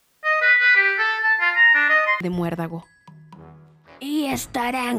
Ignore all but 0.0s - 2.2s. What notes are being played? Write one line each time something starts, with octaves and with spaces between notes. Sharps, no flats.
D#5
B4
B4
G4
A4
A5
F4
A#5
D4
D#5
C6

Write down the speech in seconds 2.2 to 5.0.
de muérdago. Y estarán